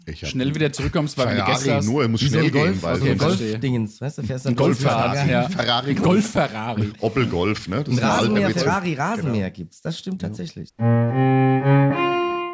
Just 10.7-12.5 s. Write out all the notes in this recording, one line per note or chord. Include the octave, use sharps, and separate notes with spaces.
A#2
C3
C#3
F4